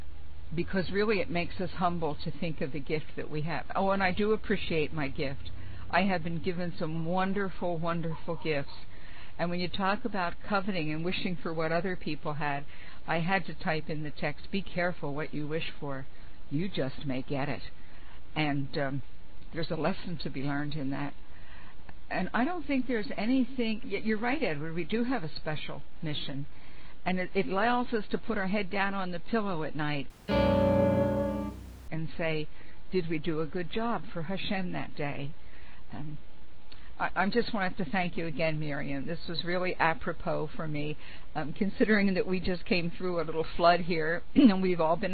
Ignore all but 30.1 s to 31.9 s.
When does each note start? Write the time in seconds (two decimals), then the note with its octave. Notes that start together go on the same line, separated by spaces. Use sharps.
30.29 B1 F#2 G#3 D4 C#5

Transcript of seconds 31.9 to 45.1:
and say, did we do a good job for Hashem that day? Um, I, just wanted to thank you again, Miriam. This was really apropos for me, um, considering that we just came through a little flood here and we've all been